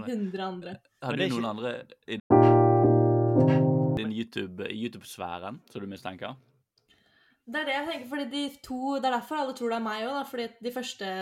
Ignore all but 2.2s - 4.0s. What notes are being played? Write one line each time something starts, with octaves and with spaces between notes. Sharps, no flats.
A#2 A#3 D#4 G4
A#2 A#3 D#4 G4
C3 D#3 C4 D#4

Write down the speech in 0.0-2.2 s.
det. 100 andre. Har du er noen andre i